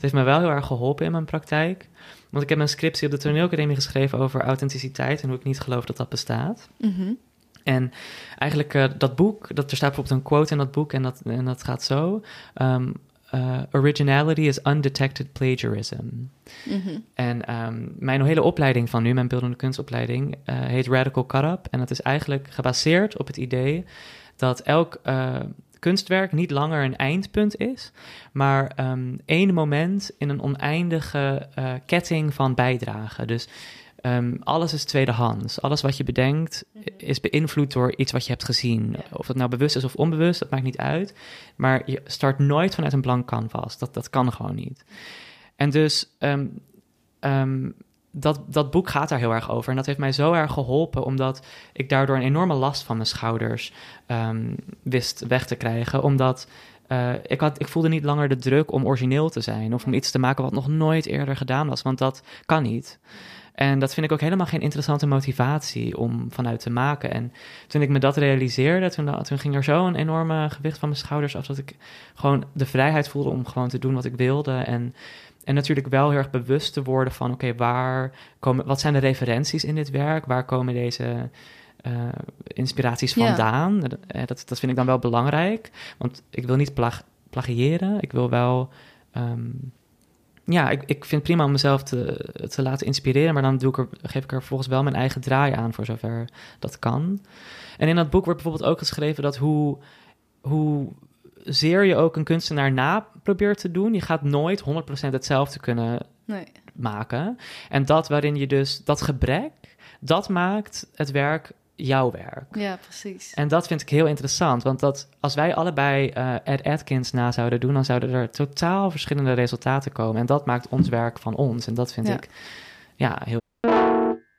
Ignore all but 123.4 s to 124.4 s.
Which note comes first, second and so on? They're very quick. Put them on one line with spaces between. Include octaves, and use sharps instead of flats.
A#3 E4 A4 F#4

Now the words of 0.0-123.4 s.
heeft me wel heel erg geholpen in mijn praktijk. Want ik heb een scriptie op de toneelacademie geschreven over authenticiteit en hoe ik niet geloof dat dat bestaat. Mhm. En eigenlijk eh, dat boek, dat, er staat bijvoorbeeld een quote in dat boek en dat, en dat gaat zo. ehm, eh, originality is undetected plagiarism. Mhm. En ehm, mijn hele opleiding van nu, mijn beeldende kunstopleiding, eh, heet Radical Cut-Up. En dat is eigenlijk gebaseerd op het idee dat elk kunstwerk niet langer een eindpunt is, maar ehm, één moment in een oneindige eh, ketting van bijdragen. Dus ehm, alles is tweedehands. Alles wat je bedenkt is beïnvloed door iets wat je hebt gezien. Ja. Of het nou bewust is of onbewust, dat maakt niet uit. Maar je start nooit vanuit een blank canvas. Dat, dat kan gewoon niet. En dus ehm, dat, dat boek gaat daar heel erg over. En dat heeft mij zo erg geholpen, omdat ik daardoor een enorme last van mijn schouders ehm, wist weg te krijgen. Omdat eh, ik, had, ik voelde niet langer de druk om origineel te zijn of om iets te maken wat nog nooit eerder gedaan was, want dat kan niet. En dat vind ik ook helemaal geen interessante motivatie om vanuit te maken. En toen ik me dat realiseerde, toen, toen ging er zo een enorme gewicht van mijn schouders af dat ik gewoon de vrijheid voelde om gewoon te doen wat ik wilde. En, en natuurlijk wel heel erg bewust te worden van, oké, waar komen, wat zijn de referenties in dit werk? Waar komen deze eh, inspiraties vandaan? Eh, Dat, dat vind ik dan wel belangrijk, want ik wil niet plag, plagiëren. Ik wil wel... ehm, ja, ik, ik vind het prima om mezelf te, te laten inspireren, maar dan doe ik er, geef ik er volgens wel mijn eigen draai aan voor zover dat kan. En in dat boek wordt bijvoorbeeld ook geschreven dat hoe, hoe zeer je ook een kunstenaar na probeert te doen, je gaat nooit 100% hetzelfde kunnen Nee. maken. En dat waarin je dus, dat gebrek, dat maakt het werk jouw werk. Ja, precies. En dat vind ik heel interessant, want dat, als wij allebei eh Ed Atkins na zouden doen, dan zouden er totaal verschillende resultaten komen. En dat maakt ons werk van ons. En dat vind Ja. ik ja, heel